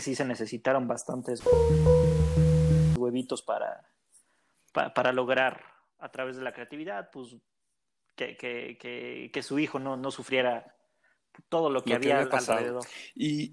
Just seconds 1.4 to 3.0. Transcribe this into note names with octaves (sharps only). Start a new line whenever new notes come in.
B4
D#2 A#4
D#3
D#2 B4
D#3
D#2
D#3
D#2
D#3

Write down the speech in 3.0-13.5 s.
huevitos para, para, lograr a través de la creatividad, pues que, que, que, su hijo no, no sufriera todo lo que, había, alrededor. Y,